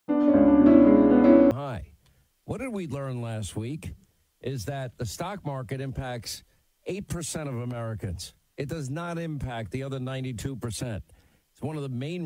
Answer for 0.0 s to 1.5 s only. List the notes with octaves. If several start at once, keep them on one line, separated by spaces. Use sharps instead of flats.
B3 D4
C#4
C#2
D4
B2
C#4 E4
G#3
B3
C#4 E4